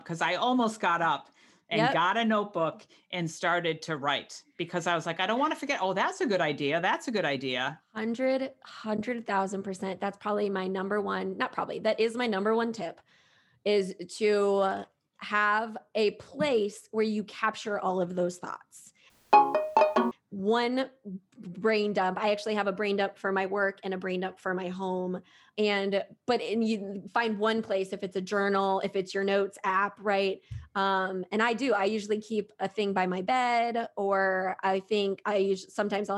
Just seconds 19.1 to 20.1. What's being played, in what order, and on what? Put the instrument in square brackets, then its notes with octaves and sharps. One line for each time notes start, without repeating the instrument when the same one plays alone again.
[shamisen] C#3 F3 G#5
D#5
D#5 F#5 A5
F#3 A#3 B3